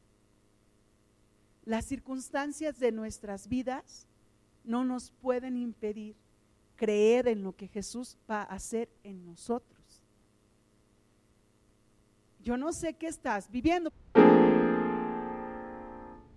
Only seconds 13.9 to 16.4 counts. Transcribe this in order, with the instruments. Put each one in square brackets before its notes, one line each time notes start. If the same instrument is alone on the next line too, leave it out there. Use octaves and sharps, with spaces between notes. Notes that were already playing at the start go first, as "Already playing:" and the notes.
[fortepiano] F3 A3 A#3 C4 D4 G#4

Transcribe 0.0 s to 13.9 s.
Las circunstancias de nuestras vidas no nos pueden impedir creer en lo que Jesús va a hacer en nosotros. Yo no sé qué estás viviendo,